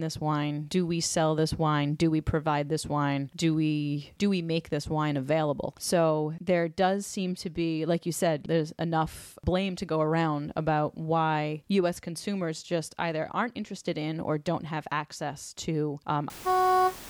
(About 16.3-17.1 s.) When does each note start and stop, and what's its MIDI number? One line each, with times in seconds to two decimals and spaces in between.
16.45 16.87 66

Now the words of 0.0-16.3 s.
this wine? Do we sell this wine? Do we provide this wine? Do we do we make this wine available? So there does seem to be like you said there's enough blame to go around about why US consumers just either aren't interested in or don't have access to um,